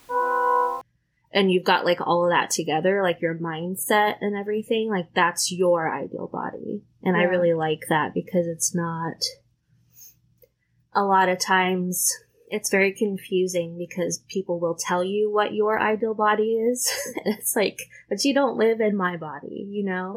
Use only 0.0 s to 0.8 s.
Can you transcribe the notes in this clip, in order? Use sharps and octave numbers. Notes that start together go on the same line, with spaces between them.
C4 F4 B4